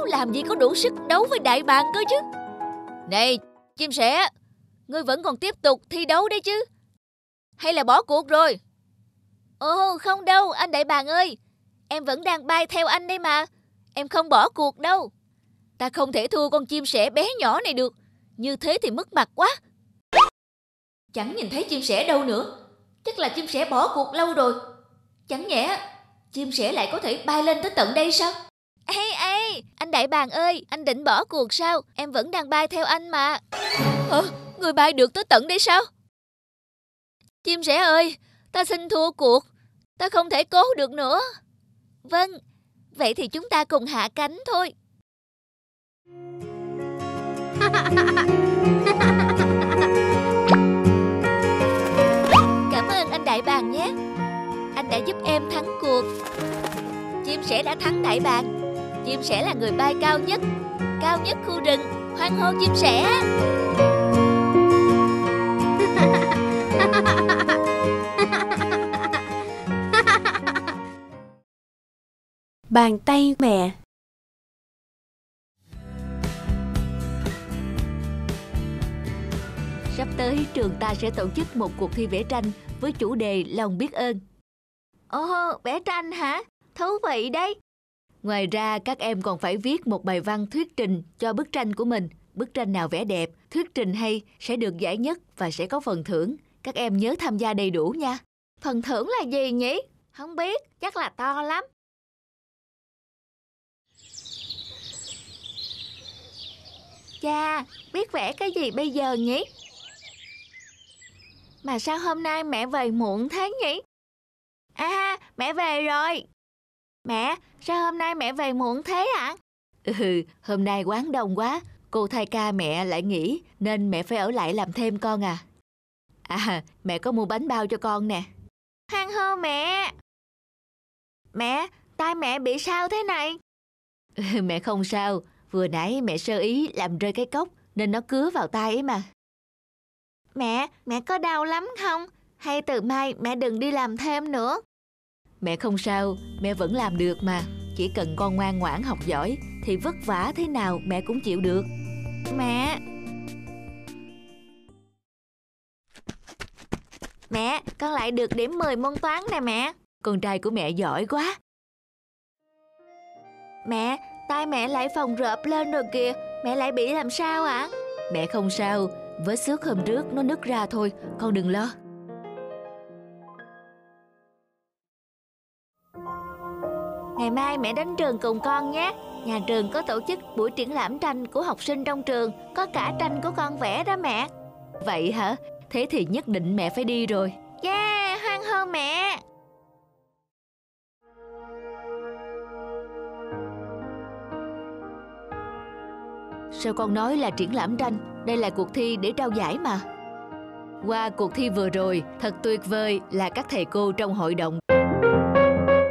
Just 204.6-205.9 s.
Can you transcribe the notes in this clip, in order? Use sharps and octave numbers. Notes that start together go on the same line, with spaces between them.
F2 C5
C3
A#4
F2
F2 C#5
F2
C#5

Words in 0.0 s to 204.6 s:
Làm gì có đủ sức đấu với đại bàng cơ chứ? Này, chim sẻ Ngươi vẫn còn tiếp tục thi đấu đấy chứ? Hay là bỏ cuộc rồi? Ồ, không đâu, anh đại bàng ơi. Em vẫn đang bay theo anh đây mà. Em không bỏ cuộc đâu. Ta không thể thua con chim sẻ bé nhỏ này được. Như thế thì mất mặt quá. Chẳng nhìn thấy chim sẻ đâu nữa. Chắc là chim sẻ bỏ cuộc lâu rồi. Chẳng nhẽ Chim sẻ lại có thể bay lên tới tận đây sao? Ê ê Anh đại bàng ơi Anh định bỏ cuộc sao? Em vẫn đang bay theo anh mà. Hả? Người bay được tới tận đây sao? Chim sẻ ơi Ta xin thua cuộc Ta không thể cố được nữa. Vâng Vậy thì chúng ta cùng hạ cánh thôi. Cảm ơn anh Đại Bàng nhé Anh đã giúp em thắng cuộc. Chim sẻ đã thắng Đại Bàng. Chim sẻ là người bay cao nhất Cao nhất khu rừng. Hoan hô chim sẻ. Bàn tay mẹ. Sắp tới trường ta sẽ tổ chức một cuộc thi vẽ tranh với chủ đề lòng biết ơn. Ồ, vẽ tranh hả? Thú vị đấy. Ngoài ra các em còn phải viết một bài văn thuyết trình cho bức tranh của mình. Bức tranh nào vẽ đẹp, thuyết trình hay sẽ được giải nhất và sẽ có phần thưởng. Các em nhớ tham gia đầy đủ nha. Phần thưởng là gì nhỉ? Không biết, chắc là to lắm. Cha, biết vẽ cái gì bây giờ nhỉ? Mà sao hôm nay mẹ về muộn thế nhỉ? À, mẹ về rồi. Mẹ, sao hôm nay mẹ về muộn thế ạ? Ừ, hôm nay quán đông quá, cô thay ca mẹ lại nghỉ nên mẹ phải ở lại làm thêm con à. À, mẹ có mua bánh bao cho con nè. Hoan hô mẹ. Mẹ, tay mẹ bị sao thế này? mẹ không sao, vừa nãy mẹ sơ ý làm rơi cái cốc nên nó cứa vào tay ấy mà. Mẹ, mẹ có đau lắm không? Hay từ mai mẹ đừng đi làm thêm nữa? Mẹ không sao, mẹ vẫn làm được mà. Chỉ cần con ngoan ngoãn học giỏi thì vất vả thế nào mẹ cũng chịu được. Mẹ! Mẹ, con lại được điểm 10 môn toán nè mẹ. Con trai của mẹ giỏi quá. Mẹ, tay mẹ lại phồng rợp lên rồi kìa. Mẹ lại bị làm sao ạ? À? Mẹ không sao, vết xước hôm trước nó nứt ra thôi, con đừng lo. Ngày mai mẹ đến trường cùng con nhé. Nhà trường có tổ chức buổi triển lãm tranh của học sinh trong trường, có cả tranh của con vẽ đó mẹ. Vậy hả? Thế thì nhất định mẹ phải đi rồi. Yeah, hoan hô mẹ. Sao con nói là triển lãm tranh? Đây là cuộc thi để trao giải mà. Qua cuộc thi vừa rồi, thật tuyệt vời là các thầy cô trong hội đồng